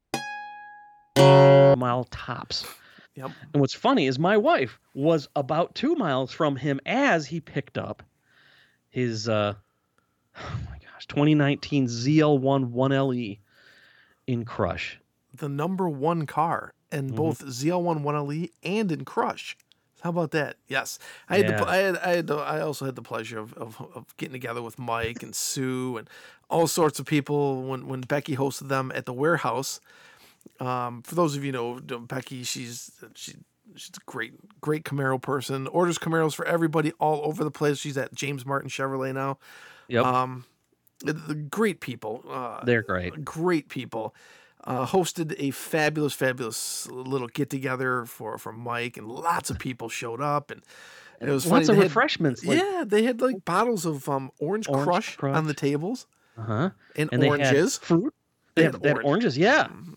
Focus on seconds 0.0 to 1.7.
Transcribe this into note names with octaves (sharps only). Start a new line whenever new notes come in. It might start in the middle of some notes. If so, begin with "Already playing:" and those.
G#5
C#3 F#3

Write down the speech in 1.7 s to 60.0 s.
mile tops. Yep. And what's funny is my wife was about two miles from him as he picked up his, uh, oh my gosh, 2019 ZL1 1LE E in Crush. The number one car in Mm-hmm. both ZL1 1LE E and in Crush. How about that? Yes, I had, Yeah. the, I had, I had, the, I also had the pleasure of, of, of getting together with Mike and Sue and all sorts of people when when Becky hosted them at the warehouse. Um, for those of you who know Becky, she's she, she's a great great Camaro person. Orders Camaros for everybody all over the place. She's at James Martin Chevrolet now. Yep. Um, great people. Uh, They're great. great people. Uh, hosted a fabulous, fabulous little get together for for Mike, and lots of people showed up, and it was funny. Lots of They had- refreshments. Like, yeah, they had like bottles of um, orange, Orange crush, Crush. on the tables Uh-huh. and, And oranges. fruit. They, had they orange. oranges. Yeah. and